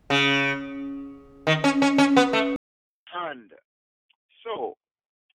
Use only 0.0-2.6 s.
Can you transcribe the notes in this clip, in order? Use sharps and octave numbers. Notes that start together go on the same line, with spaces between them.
C#3
D#3
C#4
C#4
C#4
B3
A3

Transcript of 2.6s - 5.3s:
hand. So